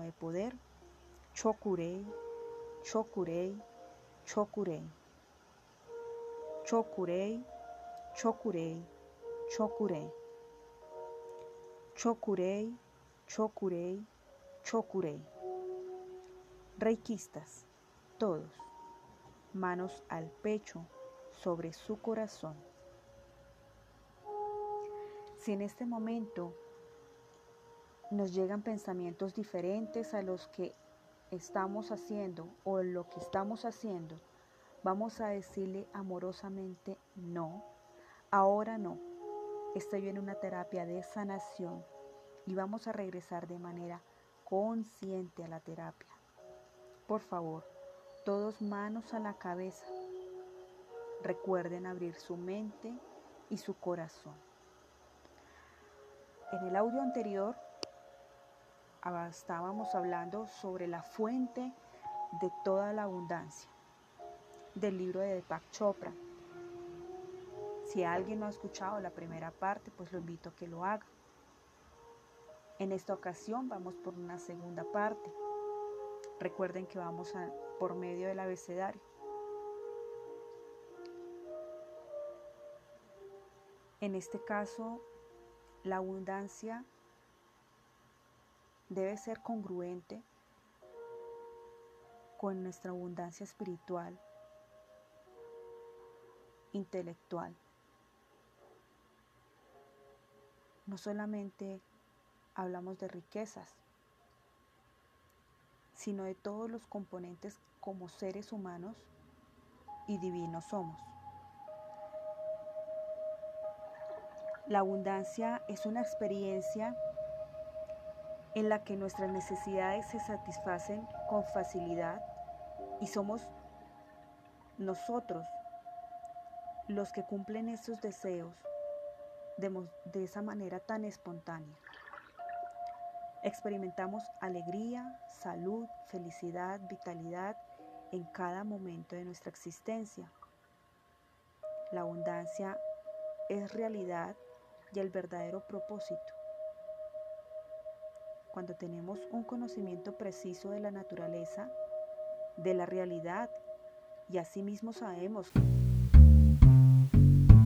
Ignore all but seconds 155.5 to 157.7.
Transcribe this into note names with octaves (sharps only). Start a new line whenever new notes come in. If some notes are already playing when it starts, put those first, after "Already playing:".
B1
D2
C3
F#1
A2